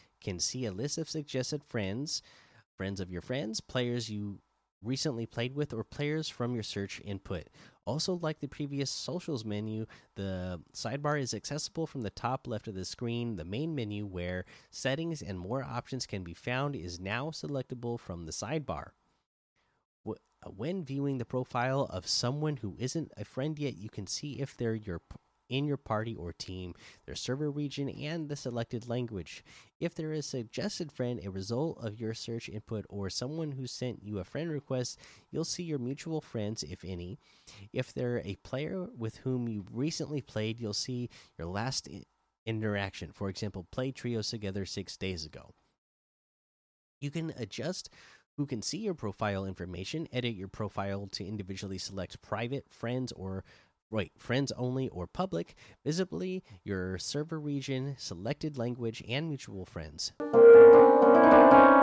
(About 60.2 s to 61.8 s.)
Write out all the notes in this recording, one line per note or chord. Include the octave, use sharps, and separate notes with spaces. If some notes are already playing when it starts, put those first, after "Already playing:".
Already playing: D4
A#3 C4
B3 C#4
C4 D4
B3 C#4
E4
D#4
C4 D4
C#4 D#4